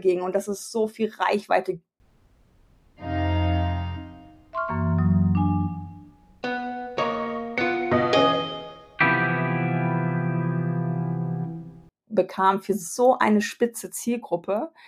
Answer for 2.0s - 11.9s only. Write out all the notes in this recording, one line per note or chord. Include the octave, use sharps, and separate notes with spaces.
F2 C3 D#4 F5
E5 C6 C#6 F6
F#2 E3 A#3 C#6
F#3 D#6
D4 G#5
B3
A#3 C#5 D#5 C#6
B3 F4 C#7
B2 D#5
E3 C#4 G#4 D#5
C3 E3 F3 B3 E4 G4